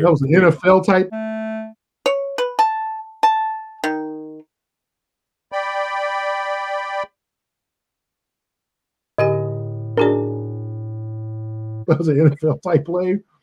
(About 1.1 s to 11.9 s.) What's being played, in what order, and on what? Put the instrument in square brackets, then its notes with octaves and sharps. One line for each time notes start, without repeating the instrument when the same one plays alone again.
[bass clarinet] A3
[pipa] C#5
B4
A5
A5
D#3
[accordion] D5 G5 B5
[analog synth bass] A2 [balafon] D3 G4 G#5 [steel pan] D#5
[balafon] D4 F#4 D5 [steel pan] G#4 A#4